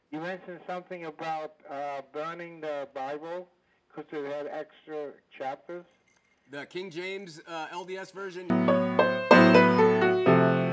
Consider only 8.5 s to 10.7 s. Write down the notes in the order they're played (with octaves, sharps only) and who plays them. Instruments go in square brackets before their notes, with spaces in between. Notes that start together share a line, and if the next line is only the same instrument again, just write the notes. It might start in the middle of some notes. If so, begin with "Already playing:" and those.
Already playing: [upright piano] A2 F#3 B3
C#5
C5
A2 F#3 B3 C5
B4
A4
F#4
C3 F3 A3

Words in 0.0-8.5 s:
you mentioned something about uh, burning the Bible because it had extra chapters. The King James uh, LDS version?